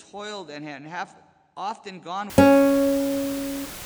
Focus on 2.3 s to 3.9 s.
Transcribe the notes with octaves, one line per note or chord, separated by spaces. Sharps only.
C#4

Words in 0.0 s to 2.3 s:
toiled and have often gone